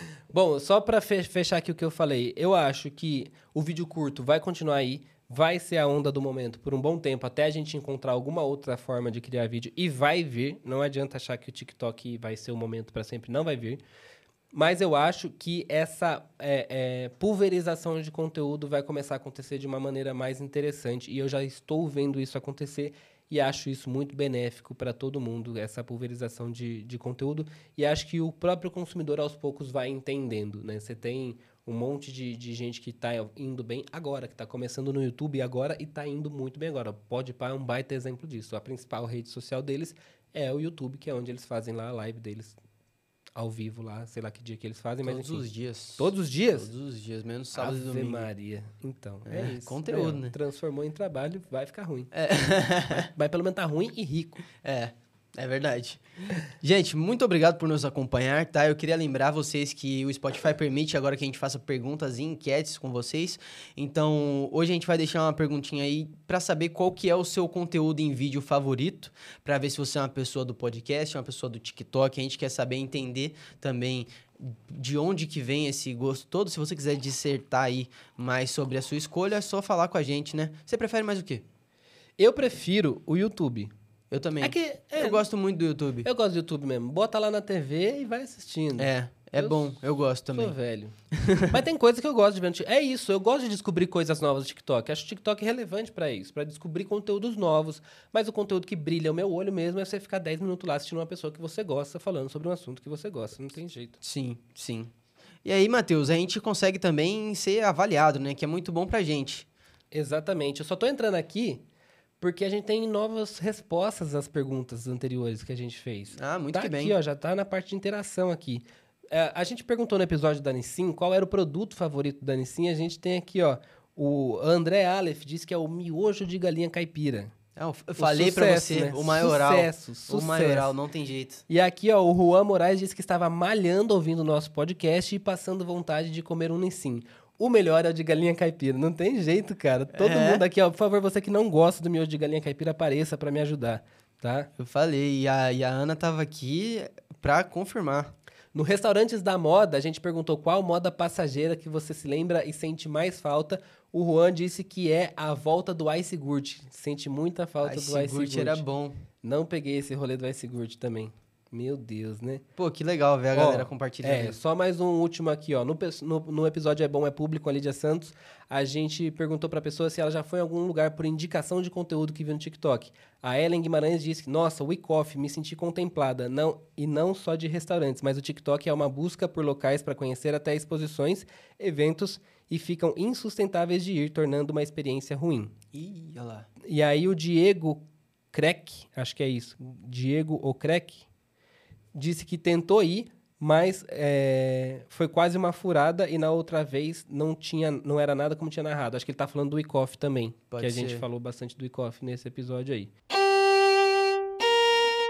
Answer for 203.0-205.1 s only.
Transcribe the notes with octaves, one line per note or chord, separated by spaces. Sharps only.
G4
A#4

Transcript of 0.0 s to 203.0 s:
Bom, só pra fe- fechar aqui o que eu falei, eu acho que o vídeo curto vai continuar aí, vai ser a onda do momento por um bom tempo, até a gente encontrar alguma outra forma de criar vídeo, e vai vir. Não adianta achar que o TikTok vai ser o momento pra sempre, não vai vir. Mas eu acho que essa é, é, pulverização de conteúdo vai começar a acontecer de uma maneira mais interessante. E eu já estou vendo isso acontecer e acho isso muito benéfico para todo mundo, essa pulverização de, de conteúdo. E acho que o próprio consumidor aos poucos vai entendendo. Né? Você tem um monte de, de gente que está indo bem agora, que está começando no YouTube agora e está indo muito bem agora. Pode é um baita exemplo disso. A principal rede social deles é o YouTube, que é onde eles fazem lá a live deles ao vivo lá, sei lá que dia que eles fazem, mas Todos enfim. os dias. Todos os dias? Todos os dias, menos sábado e Ave domingo. Maria. Então, é, É, isso. conteúdo, ó, né? Transformou em trabalho, vai ficar ruim. É. Vai, vai pelo menos tá ruim e rico. É, é verdade. Gente, muito obrigado por nos acompanhar, tá? Eu queria lembrar vocês que o Spotify permite agora que a gente faça perguntas e enquetes com vocês. Então, hoje a gente vai deixar uma perguntinha aí pra saber qual que é o seu conteúdo em vídeo favorito, Pra ver se você é uma pessoa do podcast, uma pessoa do TikTok. A gente quer saber entender também de onde que vem esse gosto todo. Se você quiser dissertar aí mais sobre a sua escolha, é só falar com a gente, né? Você prefere mais o quê? Eu prefiro o YouTube. Eu também. É que é, Eu gosto muito do YouTube. eu gosto do YouTube mesmo. Bota lá na TV e vai assistindo. É, é Eu bom, eu gosto também. Sou velho. Mas tem coisa que eu gosto de ver. no Tik- É isso, eu gosto de descobrir coisas novas no TikTok. Acho o TikTok relevante pra isso, pra descobrir conteúdos novos. Mas o conteúdo que brilha o meu olho mesmo é você ficar 10 minutos lá assistindo uma pessoa que você gosta, falando sobre um assunto que você gosta. Não tem jeito. Sim, sim. E aí, Matheus, a gente consegue também ser avaliado, né? Que é muito bom pra gente. Exatamente. Eu só tô entrando aqui porque a gente tem novas respostas às perguntas anteriores que a gente fez. Ah, muito tá que bem. aqui, ó, já tá na parte de interação aqui. É, a gente perguntou no episódio da Nissin qual era o produto favorito da Nissin. A gente tem aqui, ó, o André Aleph disse que é o miojo de galinha caipira. Ah, eu falei sucesso, você, né? o maioral. Sucesso, O sucesso. maioral, não tem jeito. E aqui, ó, o Juan Moraes disse que estava malhando ouvindo o nosso podcast e passando vontade de comer um Nissin. O melhor é o de galinha caipira. Não tem jeito, cara. Todo É? mundo aqui, ó, por favor, você que não gosta do miojo de galinha caipira, apareça pra me ajudar, tá? Eu falei, e a, e a Ana tava aqui pra confirmar. No Restaurantes da Moda, a gente perguntou qual moda passageira que você se lembra e sente mais falta. O Juan disse que é a volta do Ice Gurt. Sente muita falta Ice do Ice Gurt Gurt. era bom. Não peguei esse rolê do Ice Gurt também. Meu Deus, né? Pô, que legal ver a Ó, galera compartilhando. É, só mais um último aqui, ó. No, no, no episódio É Bom, É Público, a Lídia Santos, a gente perguntou pra pessoa se ela já foi em algum lugar por indicação de conteúdo que viu no TikTok. A Ellen Guimarães disse que, nossa, Week Off, me senti contemplada. Não, e não só de restaurantes, mas o TikTok é uma busca por locais para conhecer até exposições, eventos e ficam insustentáveis de ir, tornando uma experiência ruim. Ih, olha lá. E aí o Diego Crack, acho que é isso, Diego O Crack, disse que tentou ir, mas é, foi quase uma furada e na outra vez não tinha, não era nada como tinha narrado. Acho que ele tá falando do Icoff também, Pode que a gente falou bastante do Icoff nesse episódio aí.